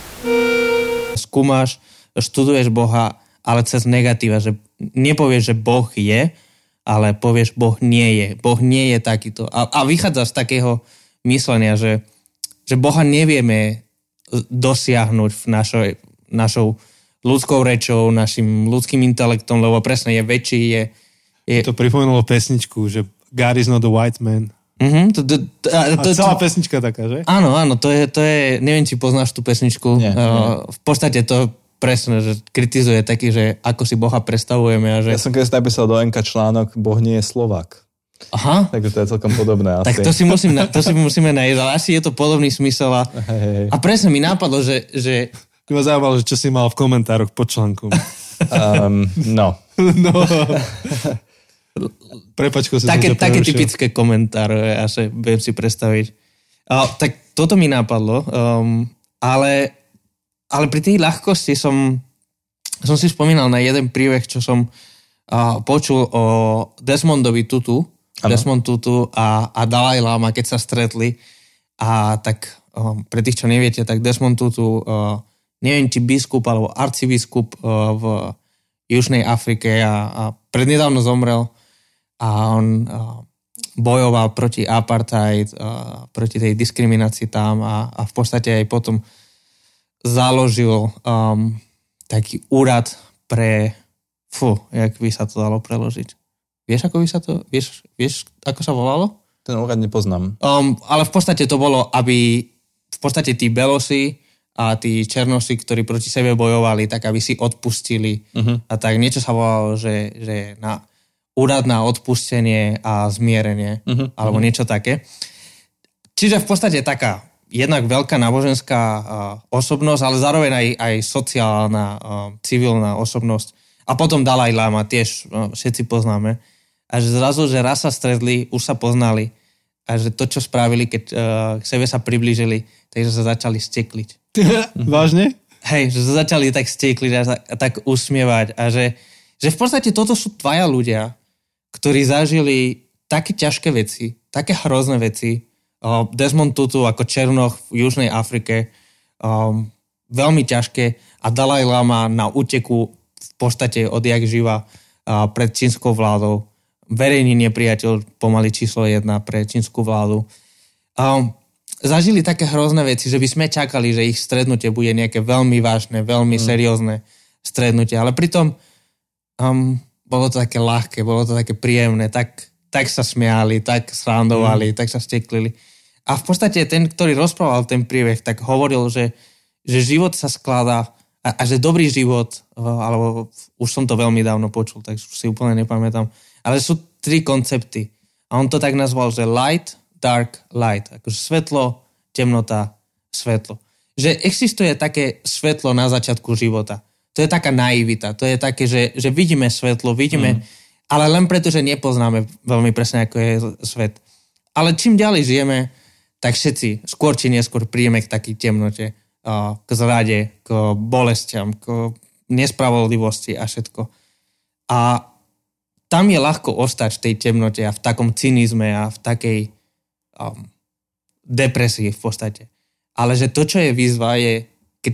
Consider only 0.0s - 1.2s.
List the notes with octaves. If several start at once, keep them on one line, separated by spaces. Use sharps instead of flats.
B3 A#4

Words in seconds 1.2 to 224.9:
skúmaš, študuješ Boha, ale cez negatíva, že nepovieš, že Boh je, ale povieš, Boh nie je. Boh nie je takýto. A, a vychádza z takého myslenia, že, že Boha nevieme dosiahnuť v našoj, našou ľudskou rečou, našim ľudským intelektom, lebo presne je väčší, je... je... To pripomenulo pesničku, že God is not a white man. Uh-huh, to, to, to, a to, celá to, pesnička taká, že? Áno, áno, to je, to je, neviem, či poznáš tú pesničku. Nie, uh, nie. V podstate to presne, že kritizuje taký, že ako si Boha predstavujeme. A že... Ja som keď napísal do NK článok, Boh nie je Slovak. Aha. Takže to je celkom podobné. Asi. Tak to si, musím, to si musíme nájsť, ale asi je to podobný smysel. A, hey, hey. a presne mi nápadlo, že, že ma zaujímalo, že čo si mal v komentároch pod článkom. Um, no. no. Prepačko si také, také typické komentáre, ja sa viem si predstaviť. A, tak toto mi napadlo, um, ale, ale pri tej ľahkosti som, som si spomínal na jeden príbeh, čo som uh, počul o Desmondovi Tutu, ano. Desmond Tutu a, a Dalai Lama, keď sa stretli. A tak um, pre tých, čo neviete, tak Desmond Tutu uh, neviem, či biskup alebo arcibiskup eh, v Južnej Afrike a, a prednedávno zomrel a on a, bojoval proti apartheid, a, proti tej diskriminácii tam a, a v podstate aj potom založil um, taký úrad pre, fú, jak by sa to dalo preložiť. Vieš, ako by sa to, vieš, vieš ako sa volalo? Ten úrad nepoznám. Um, ale v podstate to bolo, aby v podstate tí belosi a tí černosi, ktorí proti sebe bojovali, tak aby si odpustili. Uh-huh. A tak niečo sa volalo, že, že na úrad na odpustenie a zmierenie, uh-huh. alebo niečo také. Čiže v podstate taká jednak veľká náboženská uh, osobnosť, ale zároveň aj, aj sociálna, uh, civilná osobnosť. A potom Dalaj Lama tiež uh, všetci poznáme. A že zrazu, že raz sa stredli, už sa poznali a že to, čo spravili, keď uh, k sebe sa priblížili, takže sa začali stekliť. Vážne? Hej, že sa začali tak stekliť a, a tak usmievať a že, že v podstate toto sú dvaja ľudia, ktorí zažili také ťažké veci, také hrozné veci. Desmond Tutu ako Černoch v Južnej Afrike, um, veľmi ťažké a Dalaj Lama na úteku v podstate odjak živa uh, pred čínskou vládou. Verejný nepriateľ pomaly číslo jedna pre čínsku vládu. Um, zažili také hrozné veci, že by sme čakali, že ich strednutie bude nejaké veľmi vážne, veľmi mm. seriózne strednutie, ale pritom um, bolo to také ľahké, bolo to také príjemné, tak, tak sa smiali, tak srandovali, mm. tak sa steklili. A v podstate ten, ktorý rozprával ten príbeh, tak hovoril, že, že život sa skladá a, a že dobrý život, alebo už som to veľmi dávno počul, tak už si úplne nepamätám, ale sú tri koncepty. A on to tak nazval, že light, dark, light. Akože svetlo, temnota, svetlo. Že existuje také svetlo na začiatku života. To je taká naivita. To je také, že, že vidíme svetlo, vidíme, mm. ale len preto, že nepoznáme veľmi presne, ako je svet. Ale čím ďalej žijeme, tak všetci skôr či neskôr príjeme k takej temnote, k zrade, k bolestiam, k nespravodlivosti a všetko. A tam je ľahko ostať v tej temnote a v takom cynizme a v takej um, depresii v podstate. Ale že to, čo je výzva, je, keď